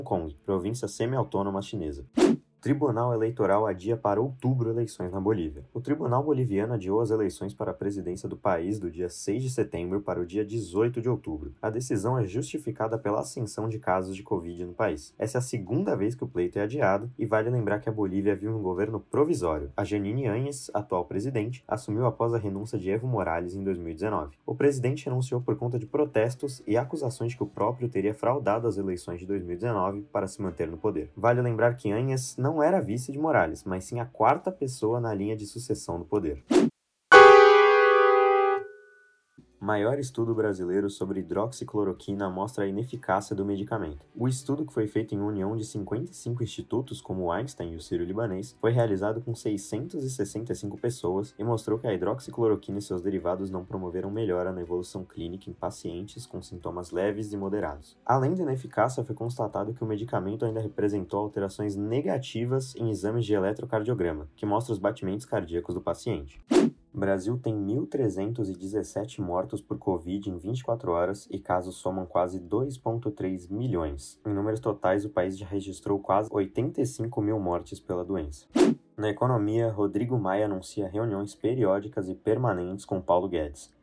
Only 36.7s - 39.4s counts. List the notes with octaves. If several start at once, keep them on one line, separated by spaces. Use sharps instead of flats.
G4 G#4 B4 G5 C#6 F#6